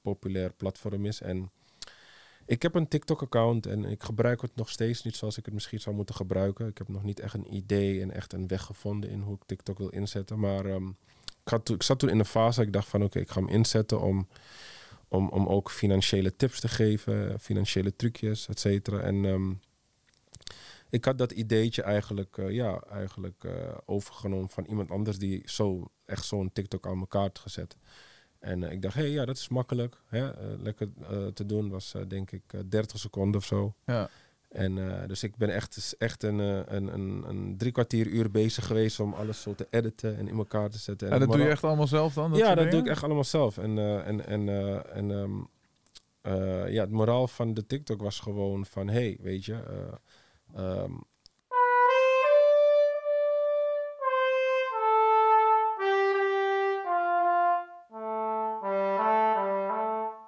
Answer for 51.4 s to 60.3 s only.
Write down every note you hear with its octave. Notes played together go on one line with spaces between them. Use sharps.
B4
C5
D5
D5
C5
A4
G4
G4
F4
F4
A3
G3
A3
G3
A3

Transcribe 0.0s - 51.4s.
populair platform is. En ik heb een TikTok-account en ik gebruik het nog steeds niet zoals ik het misschien zou moeten gebruiken. Ik heb nog niet echt een idee en echt een weg gevonden in hoe ik TikTok wil inzetten. Maar ehm, ik, had, ik zat toen in een fase, ik dacht van oké, ik ga hem inzetten om, om, om ook financiële tips te geven, financiële trucjes, et cetera. En ehm, ik had dat ideetje eigenlijk, eh, ja, eigenlijk eh, overgenomen van iemand anders die zo, echt zo'n TikTok aan elkaar had gezet. En eh, ik dacht, hé, hey, ja, dat is makkelijk. Hè? eh, lekker eh, te doen. Was denk ik eh, 30 seconden of zo. Ja. En dus ik ben echt, echt een, een, een, een drie kwartier uur bezig geweest om alles zo te editen en in elkaar te zetten. En dat doe je echt allemaal zelf dan? ja, dat doe ik echt allemaal zelf. En, en, en, en ehm, eh, ja, het moraal van de TikTok was gewoon van... hey, weet je, eh, ehm,